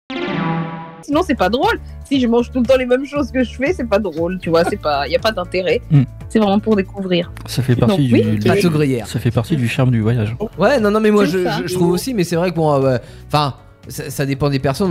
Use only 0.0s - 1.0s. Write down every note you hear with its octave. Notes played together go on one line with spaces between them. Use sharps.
C4
F4
D4
G3
E3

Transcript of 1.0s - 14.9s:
Sinon, c'est pas drôle. Si je mange tout le temps les mêmes choses que je fais, c'est pas drôle. Tu vois, c'est pas, y a pas d'intérêt. Mm. C'est vraiment pour découvrir. Ça fait partie Donc, du. oui, du- Pâte gruyère. Ça fait partie du charme du voyage. Ouais, non, non, mais moi je, ça. je- je trouve aussi, mais c'est vrai que bon, euh, enfin, ça, ça dépend des personnes.